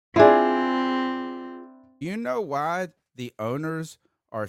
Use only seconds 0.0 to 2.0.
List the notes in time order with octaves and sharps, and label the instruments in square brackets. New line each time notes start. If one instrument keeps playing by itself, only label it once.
[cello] C4 [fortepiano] D4 E4 [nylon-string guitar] F4 G#4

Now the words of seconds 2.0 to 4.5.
you know why the owners are